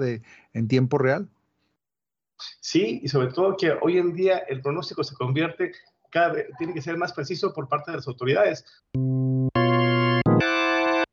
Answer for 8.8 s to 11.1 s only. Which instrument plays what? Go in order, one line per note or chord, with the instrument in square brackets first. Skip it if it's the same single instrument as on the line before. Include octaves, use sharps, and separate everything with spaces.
[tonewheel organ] C3
B2 F4 C#5 C6
A#2 D#3 F3 G#3 B3
E4 C5 F#5 A5 D6